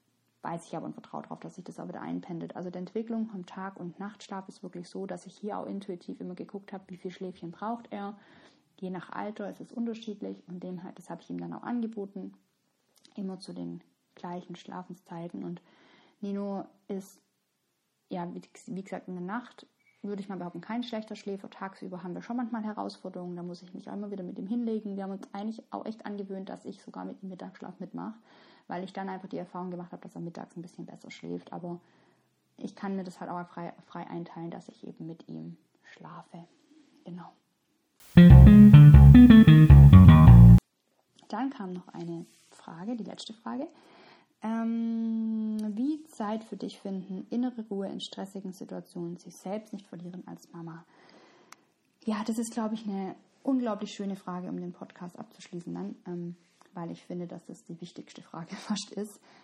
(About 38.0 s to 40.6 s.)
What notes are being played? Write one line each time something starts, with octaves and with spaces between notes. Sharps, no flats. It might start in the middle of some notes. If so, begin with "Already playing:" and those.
F3
C2
G#3
D3
C#2
B3
A3
D#3
C#2
F#2
D#2
A#1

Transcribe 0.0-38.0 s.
Weiß ich aber und vertraue darauf, dass sich das auch wieder einpendelt. Also die Entwicklung vom Tag- und Nachtschlaf ist wirklich so, dass ich hier auch intuitiv immer geguckt habe, wie viel Schläfchen braucht er. Je nach Alter ist es unterschiedlich und dem halt, das habe ich ihm dann auch angeboten, immer zu den gleichen Schlafenszeiten. Und Nino ist, ja, wie, wie gesagt, in der Nacht würde ich mal behaupten, kein schlechter Schläfer. Tagsüber haben wir schon manchmal Herausforderungen, da muss ich mich auch immer wieder mit ihm hinlegen. Wir haben uns eigentlich auch echt angewöhnt, dass ich sogar mit ihm Mittagsschlaf mitmache, weil ich dann einfach die Erfahrung gemacht habe, dass er mittags ein bisschen besser schläft. Aber ich kann mir das halt auch frei, frei einteilen, dass ich eben mit ihm schlafe. Genau.